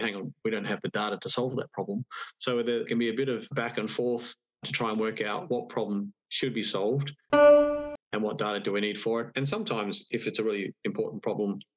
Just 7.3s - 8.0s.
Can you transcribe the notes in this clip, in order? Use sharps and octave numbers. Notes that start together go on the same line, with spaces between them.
D4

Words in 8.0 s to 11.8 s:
and what data do we need for it. And sometimes, if it's a really important problem,